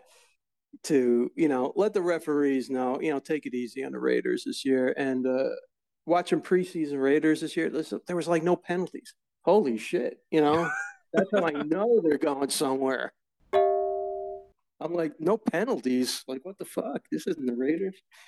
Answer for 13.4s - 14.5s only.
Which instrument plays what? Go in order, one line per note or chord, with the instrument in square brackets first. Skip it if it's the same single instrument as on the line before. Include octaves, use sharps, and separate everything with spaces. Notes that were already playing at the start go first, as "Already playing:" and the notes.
[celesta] G4 D#5 F5